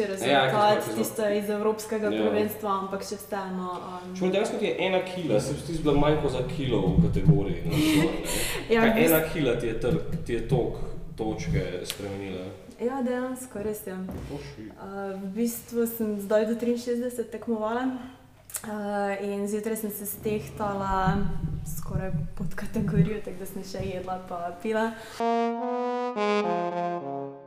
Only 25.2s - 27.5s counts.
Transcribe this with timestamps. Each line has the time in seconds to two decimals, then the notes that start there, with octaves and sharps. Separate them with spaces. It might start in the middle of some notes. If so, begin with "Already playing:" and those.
Already playing: A#3
25.59 B3
26.16 G#3
26.44 F3
26.71 F3
27.00 C#3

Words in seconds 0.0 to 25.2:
ja, rezultat, ja, tisto iz Evropskega ja. prvenstva, ampak še vseeno. Um... Dejansko ti je ena kila, se ti zdi majhno za kilo v kategoriji. No, ja, ena kila ti je, ti je tok, točke spremenila. Ja, dejansko, res je. Uh, v bistvu sem zdaj do 63 tekmovala. Uh, in zjutraj sem se stehtala skoraj pod kategorijo, tako da sem še jedla, pa pila.